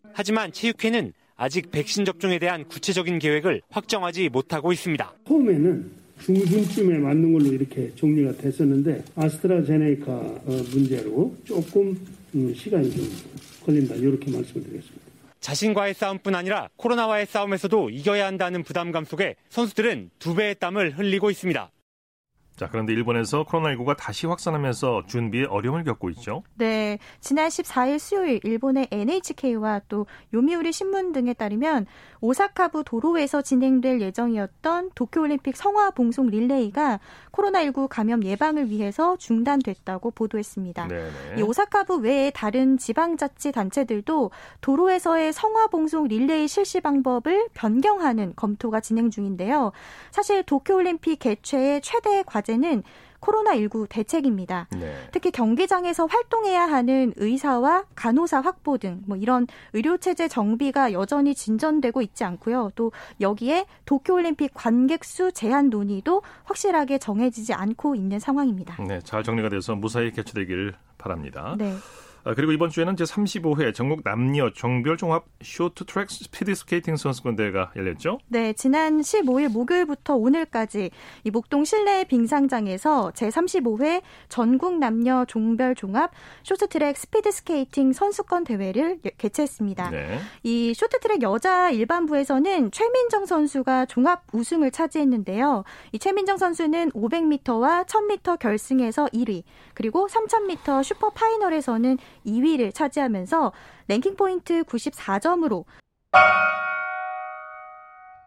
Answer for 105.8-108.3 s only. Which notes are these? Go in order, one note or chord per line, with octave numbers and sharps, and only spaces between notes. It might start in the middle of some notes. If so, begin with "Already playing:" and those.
D#5 F#5 C#6 F6 C#7 D#7